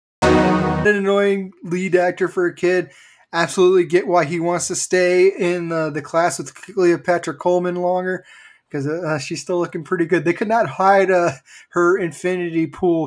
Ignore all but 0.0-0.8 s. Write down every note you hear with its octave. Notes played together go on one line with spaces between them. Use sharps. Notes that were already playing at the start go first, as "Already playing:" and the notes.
E2 D#3 F#3 B3 D#4 F#4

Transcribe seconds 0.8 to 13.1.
an annoying lead actor for a kid. Absolutely get why he wants to stay in uh, the class with Cleopatra Coleman longer because uh, she's still looking pretty good. They could not hide uh, her infinity pool